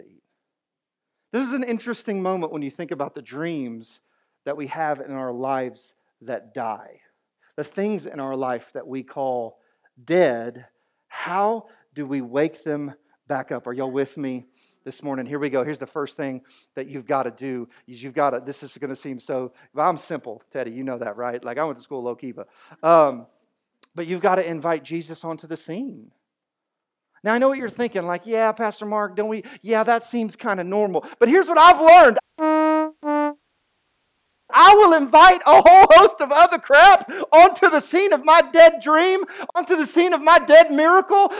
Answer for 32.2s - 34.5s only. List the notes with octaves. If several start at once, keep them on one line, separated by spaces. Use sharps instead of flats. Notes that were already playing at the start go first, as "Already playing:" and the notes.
D#4
D4